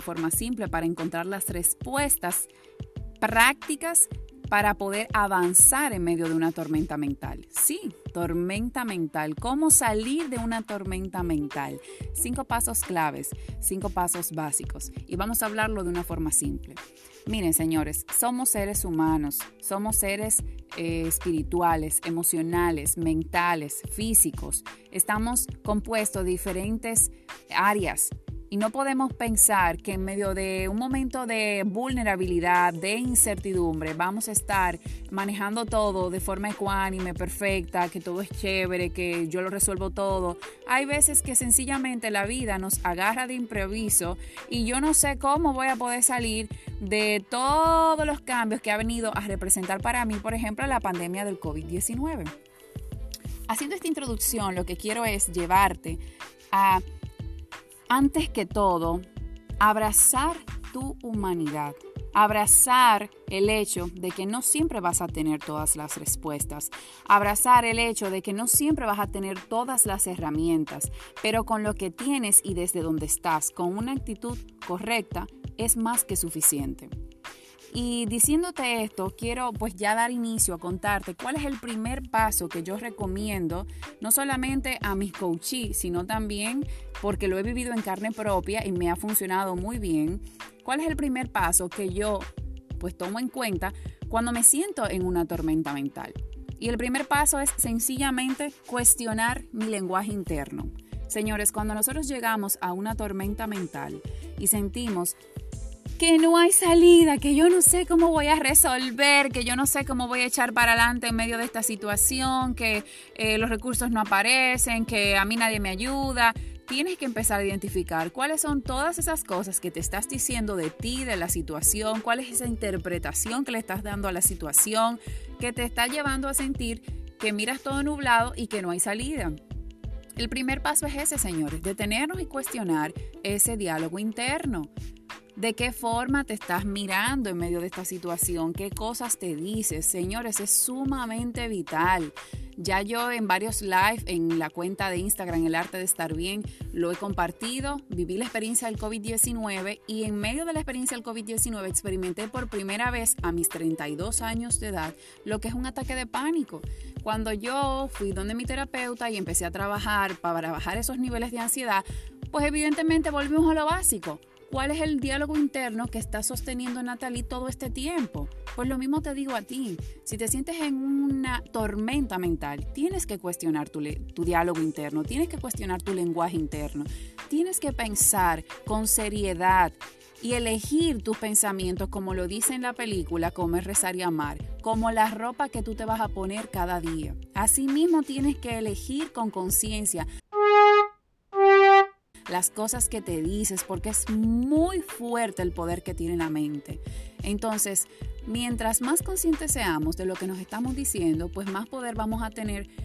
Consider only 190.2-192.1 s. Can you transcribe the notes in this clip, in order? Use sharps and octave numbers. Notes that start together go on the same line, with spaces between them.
G#4
G4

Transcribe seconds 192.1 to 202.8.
las cosas que te dices porque es muy fuerte el poder que tiene la mente. Entonces, mientras más conscientes seamos de lo que nos estamos diciendo, pues más poder vamos a tener